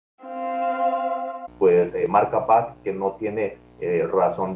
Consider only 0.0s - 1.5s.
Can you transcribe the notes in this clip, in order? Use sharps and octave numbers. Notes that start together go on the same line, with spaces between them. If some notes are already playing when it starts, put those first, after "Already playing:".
C4 F5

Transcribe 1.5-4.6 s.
pues eh, marca PAC que no tiene eh, razón